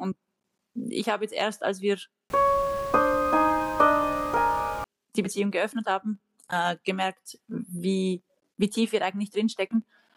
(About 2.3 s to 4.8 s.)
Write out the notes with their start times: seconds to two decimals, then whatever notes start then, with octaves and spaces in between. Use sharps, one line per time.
2.33 C#5
2.94 D4 C5 D#6
3.32 D#4 G#5
3.80 D4 D5 D#5
4.33 A#4 G#5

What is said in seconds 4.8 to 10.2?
die Beziehung geöffnet haben, äh, gemerkt, wie, wie tief wir eigentlich drinstecken